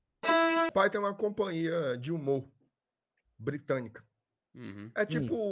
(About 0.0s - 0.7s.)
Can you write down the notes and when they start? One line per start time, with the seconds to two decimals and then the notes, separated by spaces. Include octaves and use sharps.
0.25 E4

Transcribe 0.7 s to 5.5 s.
Python é uma companhia de humor britânica. Uhum. É tipo.